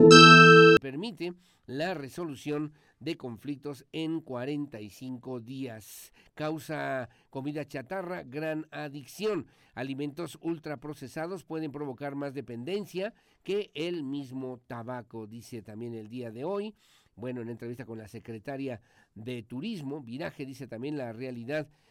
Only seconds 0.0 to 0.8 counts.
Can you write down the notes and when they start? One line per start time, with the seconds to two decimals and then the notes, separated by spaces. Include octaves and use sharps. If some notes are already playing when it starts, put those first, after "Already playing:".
Already playing: E3 B3 E4 A4
0.11 E6 G6